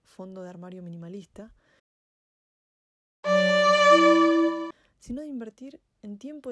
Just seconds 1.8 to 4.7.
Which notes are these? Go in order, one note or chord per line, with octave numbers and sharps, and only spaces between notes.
F#3 D5
E4